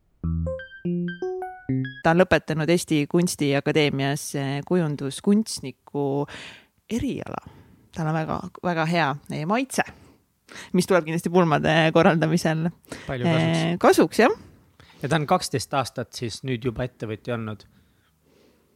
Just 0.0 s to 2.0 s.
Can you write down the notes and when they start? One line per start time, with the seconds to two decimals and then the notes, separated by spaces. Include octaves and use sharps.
0.24 E2
0.47 C5
0.59 G6
0.85 F3
1.08 G6
1.22 F#4
1.42 F#5
1.69 C3
1.85 G#6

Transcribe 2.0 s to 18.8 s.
ta on lõpetanud Eesti Kunstiakadeemias kujunduskunstniku eriala. tal on väga-väga hea eh, maitse, mis tuleb kindlasti pulmade korraldamisel Palju kasuks, eh, kasuks, jah. ja ta on kaksteist aastat siis nüüd juba ettevõtja olnud.